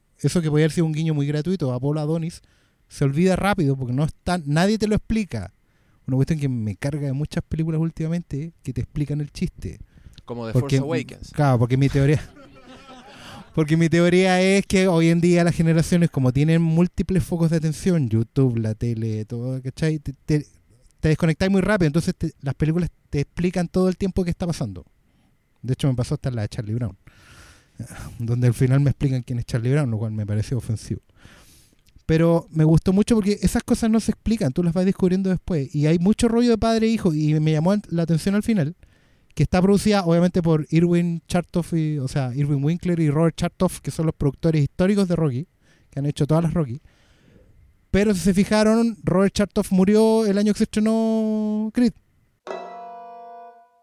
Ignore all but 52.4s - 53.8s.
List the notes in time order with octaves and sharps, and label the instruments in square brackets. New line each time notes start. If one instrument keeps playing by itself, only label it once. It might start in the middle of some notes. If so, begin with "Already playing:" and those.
[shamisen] F#3 E5 [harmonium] A#3 B4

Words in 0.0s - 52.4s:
eso que podía haber sido un guiño muy gratuito, Apolo Adonis, se olvida rápido porque no está, nadie te lo explica. Una cuestión que me carga de muchas películas últimamente que te explican el chiste. Como de Force Awakens. Claro, porque mi teoría. Porque mi teoría es que hoy en día las generaciones, como tienen múltiples focos de atención, YouTube, la tele, todo, ¿cachai? Te, te, te desconectáis muy rápido, entonces te- las películas te explican todo el tiempo que está pasando. De hecho, me pasó hasta la de Charlie Brown, donde al final me explican quién es Charlie Brown, lo cual me pareció ofensivo. Pero me gustó mucho porque esas cosas no se explican, tú las vas descubriendo después. Y hay mucho rollo de padre e hijo, y me llamó la atención al final que está producida obviamente por Irwin Chartoff, y, o sea, Irwin Winkler y Robert Chartoff, que son los productores históricos de Rocky, que han hecho todas las Rocky. Pero si se fijaron, Robert Chartoff murió el año que se estrenó Creed.